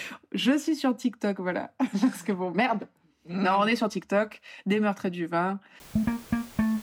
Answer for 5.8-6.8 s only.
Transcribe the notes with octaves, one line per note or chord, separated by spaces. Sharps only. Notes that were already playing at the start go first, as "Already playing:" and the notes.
A3
A#3
A#3
A3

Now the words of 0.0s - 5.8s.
Je suis sur TikTok, voilà. Parce que bon, merde. Non, on est sur TikTok, des meurtres et du vin.